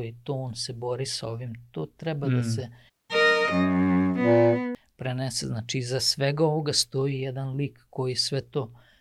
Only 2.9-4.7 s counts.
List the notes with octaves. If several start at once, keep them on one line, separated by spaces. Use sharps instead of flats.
A#4 D#5
F#2
A#2 B3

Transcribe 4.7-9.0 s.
prenese, znači iza svega ovoga stoji jedan lik koji sve to